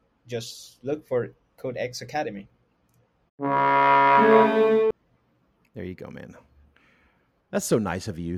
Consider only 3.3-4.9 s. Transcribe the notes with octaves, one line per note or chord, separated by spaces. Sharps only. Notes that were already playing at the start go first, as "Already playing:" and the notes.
C#3
A3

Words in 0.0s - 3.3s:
just look for Code X Academy.